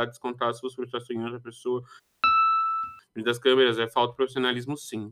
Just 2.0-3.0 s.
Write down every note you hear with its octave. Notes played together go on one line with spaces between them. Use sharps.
E6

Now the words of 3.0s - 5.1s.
Das câmeras é falta de profissionalismo, sim.